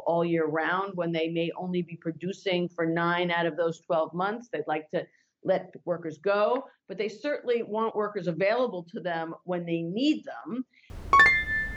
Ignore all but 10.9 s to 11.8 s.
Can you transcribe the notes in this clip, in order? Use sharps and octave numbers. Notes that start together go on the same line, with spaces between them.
C#6
A6
C7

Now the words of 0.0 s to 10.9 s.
all year round when they may only be producing for nine out of those 12 months. They'd like to let workers go, but they certainly want workers available to them when they need them.